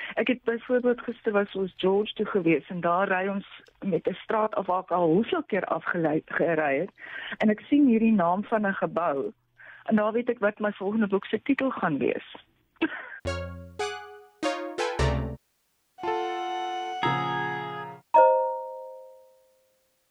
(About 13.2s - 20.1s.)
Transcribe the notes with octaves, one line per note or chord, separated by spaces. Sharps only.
F2 C#5 F6
G#4 F#5 D6 D#6 F#6
D#4 F4 C#5
F4 A4 B4 G5 G#5
C#2 C3 A3 D5 A#5
F4 A4 F#5 A5
A#2 C#3 F3 G#4 A#5 E6
C5 D#5 A#5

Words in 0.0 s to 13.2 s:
ek het byvoorbeeld gister was ons George toe gewees en daar ry ons met 'n straat af waar ek al hoeveel keer afgelei gery het en ek sien hierdie naam van 'n gebou en daar weet ek wat my volgende boek se titel gaan wees.